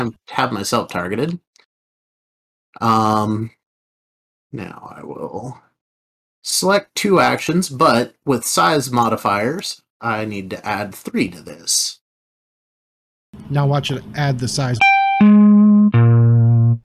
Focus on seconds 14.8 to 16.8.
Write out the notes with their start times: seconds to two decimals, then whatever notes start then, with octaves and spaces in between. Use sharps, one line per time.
14.81 G5
15.21 G#3
15.94 A#2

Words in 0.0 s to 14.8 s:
I'm have myself targeted. Um now I will select two actions, but with size modifiers, I need to add three to this. Now watch it add the size